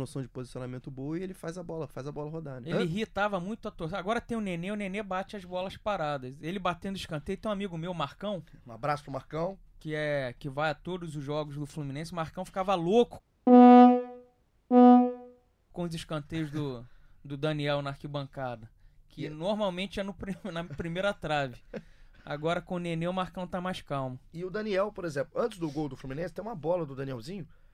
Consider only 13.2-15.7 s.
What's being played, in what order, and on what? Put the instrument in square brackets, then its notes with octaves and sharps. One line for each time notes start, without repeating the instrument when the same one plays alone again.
[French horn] B3
B3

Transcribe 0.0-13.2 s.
noção de posicionamento boa e ele faz a bola, faz a bola rodar, né? Ele irritava muito a torcida. Agora tem o Nenê, o Nenê bate as bolas paradas. Ele batendo escanteio. Tem um amigo meu, Marcão, Um abraço pro Marcão. que é que vai a todos os jogos do Fluminense. O Marcão ficava louco